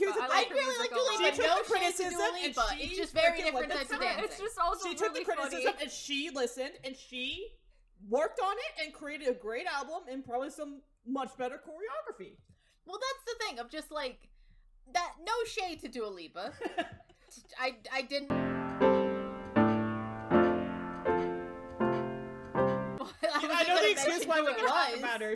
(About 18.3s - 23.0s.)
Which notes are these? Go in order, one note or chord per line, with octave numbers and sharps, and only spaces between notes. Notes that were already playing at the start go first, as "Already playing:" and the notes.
Already playing: F2 C3 A3 D4 G4
G3 C4 A4 C5
A2 A3 D4
F2 F3 A3 D4 F4
F3 C4 F4 A4 C5
C3 A3 F4 C5
C3 G3 C4 G4 C5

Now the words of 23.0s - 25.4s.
want- I, I know the excuse why we can talk about her.